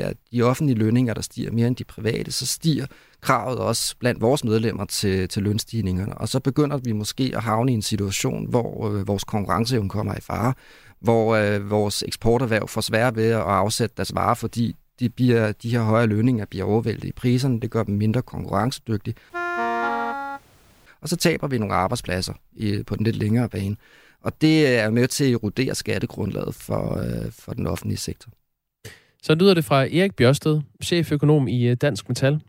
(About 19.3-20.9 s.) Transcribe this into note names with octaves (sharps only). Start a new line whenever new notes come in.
F4
A#3
C#4